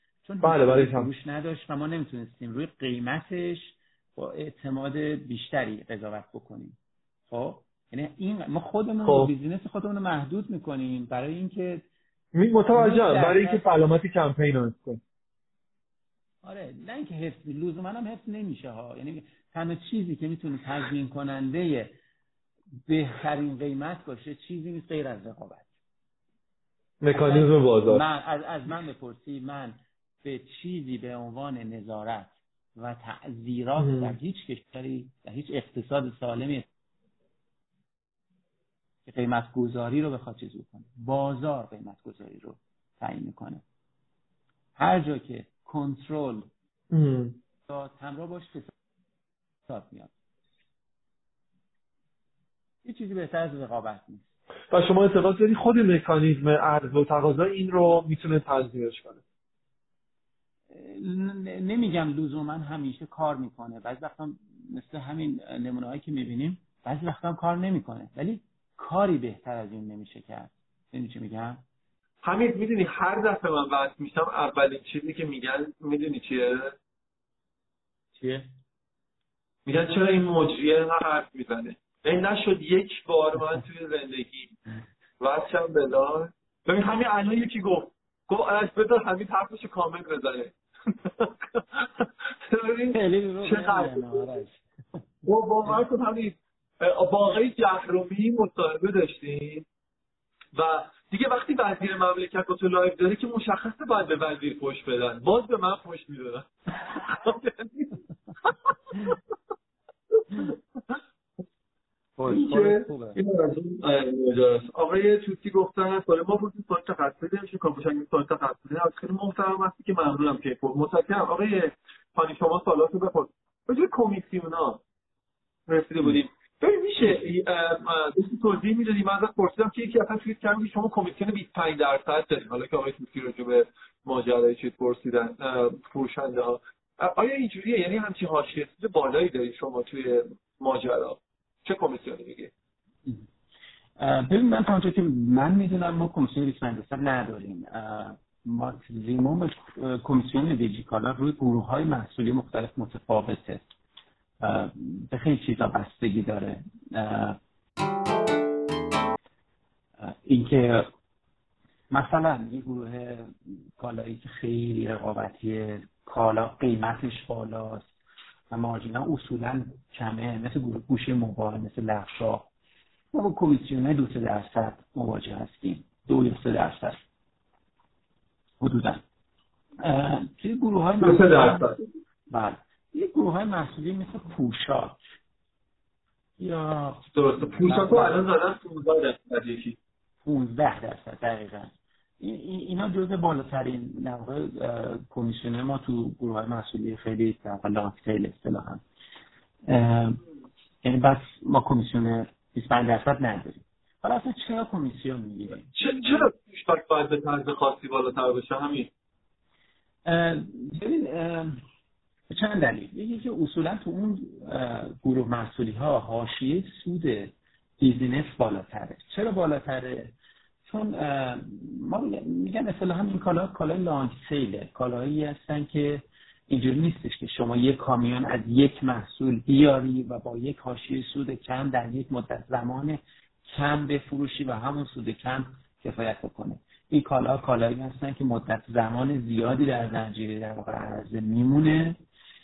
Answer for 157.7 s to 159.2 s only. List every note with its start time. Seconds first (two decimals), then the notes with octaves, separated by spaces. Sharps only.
157.77 F#3 G3 F4
158.06 F3 G#3 A3 G4
158.27 D4 E5 F#5
158.68 E2 C6
158.91 A3 C4 E4 C#5 D5 E5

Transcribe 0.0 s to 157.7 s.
چون بله برای فروش نداشت و ما نمی‌تونستیم روی قیمتش با اعتماد بیشتری قضاوت بکنیم. خب؟ یعنی این ما خودمون خب. بیزینس خودمون رو محدود می‌کنیم. برای اینکه متوجه برای اینکه سلامتی کمپین رو کنیم. آره نه اینکه حفظ لزوما هم حفظ نمیشه ها. یعنی تنها چیزی که می‌تونه تضمین کننده بهترین قیمت باشه چیزی نیست غیر از رقابت. مکانیزم بازار. من از, از من بپرسی من به چیزی به عنوان نظارت و تعذیرات در هیچ کشوری در هیچ اقتصاد سالمی که قیمت گذاری رو بخواد چیز کنه بازار قیمت گذاری رو تعیین می‌کنه. هر جا که کنترل تا همراه باش فساد میاد یه چیزی بهتر از رقابت نیست. و شما اعتقاد داری خود مکانیزم عرض و تقاضا این رو می‌تونه تنظیمش کنه؟ نمیگم لزوما همیشه کار می‌کنه. بعضی وقتا مثل همین نمونه هایی که می‌بینیم بعضی وقتا کار نمی‌کنه. ولی کاری بهتر از این نمیشه کرد. این چی میگم؟ همین می‌دونی هر دفعه من بحث میشم اولین چیزی که میگن می‌دونی چیه؟ چیه؟ میگن چرا این مجریه حرف می‌زنه؟ این نشد یک بار من توی زندگی. وچم بلا ببین همین الان یکی گفت گفت از بذار همین حرفش کامل بزنه. با باور کن همین با آقای جهرمی مصاحبه داشتیم و دیگه وقتی وزیر مملکت تو live داره که مشخصه باید به وزیر پشت بدن. باز به من پشت می‌دادن. آقای توتی گفتن سال ما بود سال تخصصی نمیشه کامپوشنگ سال تخصصی از خیلی محترم هستی که ممنونم که متشکرم. آقای پانی شما سالاتو بپرس. راجع کمیسیونا رسیده بودیم. ببین میشه دوستی توضیح می‌دادی. من ازت پرسیدم که یکی اصلا توییت کردم شما کمیسیون 25 درصد داریم. حالا که آقای توتی راجع به ماجرای چیز پرسیدن فروشنده ها. آیا اینجوریه؟ یعنی همچین حاشیه بالایی دارید شما توی ماجرا؟ چه کمیسیونی میگه ببین من تا که من می‌دونم ما کمیسیون 25 درصد نداریم ماکسیموم کمیسیون دیجیکالا روی گروه های محصولی مختلف متفاوته. به خیلی چیزا بستگی داره.